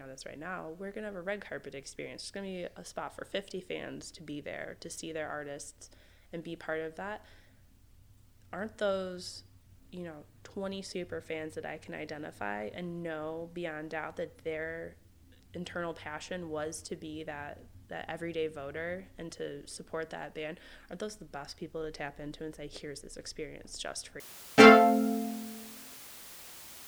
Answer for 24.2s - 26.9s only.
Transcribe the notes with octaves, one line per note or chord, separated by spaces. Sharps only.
A3 C4 A4 F5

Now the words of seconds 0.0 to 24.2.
on this right now, we're gonna have a red carpet experience. It's gonna be a spot for 50 fans to be there to see their artists and be part of that. Aren't those, you know, 20 super fans that I can identify and know beyond doubt that their internal passion was to be that that everyday voter and to support that band, are those the best people to tap into and say, here's this experience just for